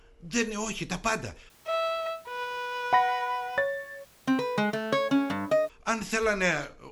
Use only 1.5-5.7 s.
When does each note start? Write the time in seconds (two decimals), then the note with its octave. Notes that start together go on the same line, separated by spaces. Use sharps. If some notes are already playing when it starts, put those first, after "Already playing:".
1.67 E5
2.28 B4
2.93 F#5 B5 A#6
3.58 C#5 A6
4.27 C4
4.39 B4
4.58 G#3
4.73 A3
4.92 C#5
5.11 C#4
5.30 G2
5.51 D#5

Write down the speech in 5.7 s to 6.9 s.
Αν θέλανε,